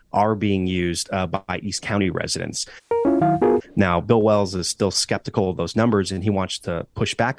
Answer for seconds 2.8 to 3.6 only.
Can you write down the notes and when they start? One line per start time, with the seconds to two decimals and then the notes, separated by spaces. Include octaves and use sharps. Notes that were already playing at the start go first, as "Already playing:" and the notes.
2.91 A#4
3.05 C#4 E4 F4
3.21 D#3 F#3 E4 F5
3.41 B3 F4 F#4 G#4 A#4